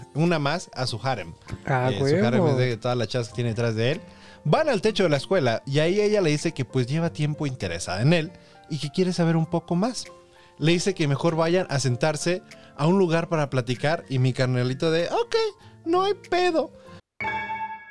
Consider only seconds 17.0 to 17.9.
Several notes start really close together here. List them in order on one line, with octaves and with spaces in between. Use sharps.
C#7 A5 G#6